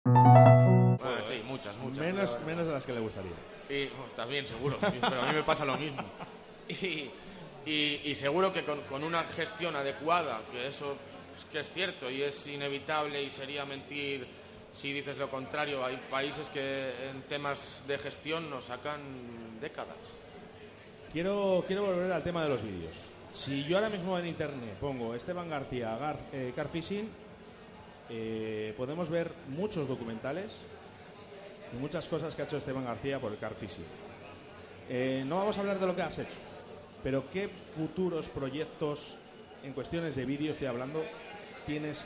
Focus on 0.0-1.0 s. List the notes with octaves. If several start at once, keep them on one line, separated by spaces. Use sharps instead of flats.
B2
A5
B2 F#5
E5
B2 E5
F#3